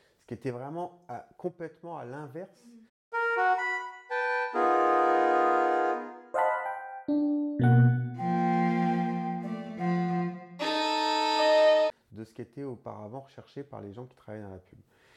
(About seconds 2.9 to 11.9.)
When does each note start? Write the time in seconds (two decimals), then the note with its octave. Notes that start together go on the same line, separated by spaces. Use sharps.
3.13 A#4
3.37 F#4
3.58 B5
4.11 B4 G5 A5
4.54 B3 D#4 F4 G#4 A#4
6.34 C5 D#5 F5 F#5 A5 B5
6.66 G5
7.08 D4
7.59 B2 A#3 F#5
8.18 F3 A#3 G5
9.43 A3 D5
9.79 F3 F#5
10.59 D#4 A4
11.36 D#5